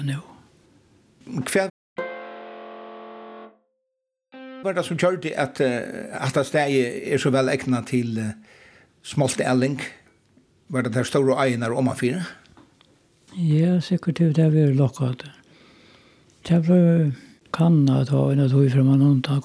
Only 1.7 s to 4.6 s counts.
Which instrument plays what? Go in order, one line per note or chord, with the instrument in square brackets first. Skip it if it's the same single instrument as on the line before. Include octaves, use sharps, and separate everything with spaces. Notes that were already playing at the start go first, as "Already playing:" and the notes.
[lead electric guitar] A3 F4 [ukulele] C5
[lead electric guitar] C4